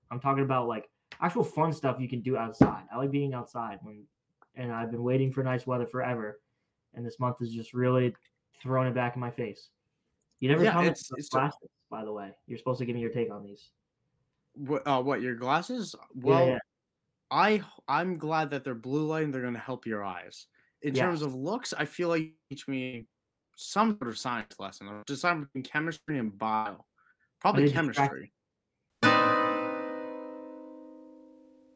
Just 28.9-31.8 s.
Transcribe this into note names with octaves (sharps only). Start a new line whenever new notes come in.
C4 D#4 B4 D5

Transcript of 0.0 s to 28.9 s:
I'm talking about like actual fun stuff you can do outside. I like being outside when, and I've been waiting for nice weather forever, and this month is just really throwing it back in my face. You never yeah, comment it's, it's glasses, by the way. You're supposed to give me your take on these. What? Uh, what? Your glasses? Well, yeah, yeah. I I'm glad that they're blue light and they're going to help your eyes. In terms of looks, I feel like you teach me some sort of science lesson, just between chemistry and bio. Probably chemistry.